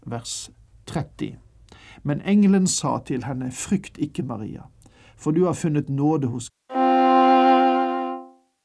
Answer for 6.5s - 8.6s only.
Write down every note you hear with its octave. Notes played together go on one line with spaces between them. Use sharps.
C4 F4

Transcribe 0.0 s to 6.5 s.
vers 30. Men engelen sa til henne, frykt ikke, Maria, for du har funnet nåde hos